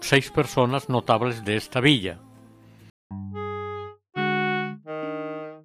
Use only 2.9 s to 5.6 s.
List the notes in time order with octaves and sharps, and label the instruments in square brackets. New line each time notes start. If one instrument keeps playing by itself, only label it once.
[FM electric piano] G2
[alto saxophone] G#4
[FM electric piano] D3 G#3 [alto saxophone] F#4
[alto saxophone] D#3
[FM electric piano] D4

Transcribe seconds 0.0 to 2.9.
seis personas notables de esta villa.